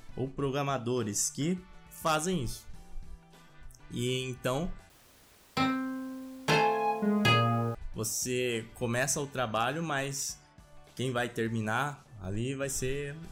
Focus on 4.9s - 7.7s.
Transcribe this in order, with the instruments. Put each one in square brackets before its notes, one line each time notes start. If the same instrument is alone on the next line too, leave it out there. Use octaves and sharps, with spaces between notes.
[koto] C4
[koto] A3 F4 C5 [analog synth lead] G#5
[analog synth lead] G#3
[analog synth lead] A#2 [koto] G#4